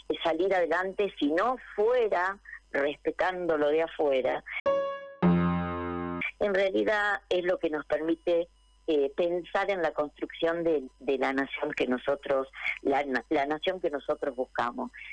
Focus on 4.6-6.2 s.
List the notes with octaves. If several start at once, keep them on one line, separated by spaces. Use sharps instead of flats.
C#5
F2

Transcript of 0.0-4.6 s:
salir adelante si no fuera respetando lo de afuera,